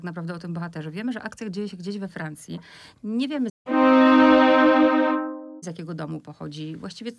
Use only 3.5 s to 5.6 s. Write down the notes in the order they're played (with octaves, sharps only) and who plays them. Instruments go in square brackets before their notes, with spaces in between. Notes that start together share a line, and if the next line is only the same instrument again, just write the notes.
[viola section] C4 D#4